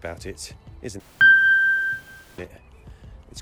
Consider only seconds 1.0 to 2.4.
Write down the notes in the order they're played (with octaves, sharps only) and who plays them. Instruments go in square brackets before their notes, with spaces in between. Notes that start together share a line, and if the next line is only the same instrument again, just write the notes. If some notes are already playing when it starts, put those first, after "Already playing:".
[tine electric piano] G6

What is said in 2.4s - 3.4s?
it? It's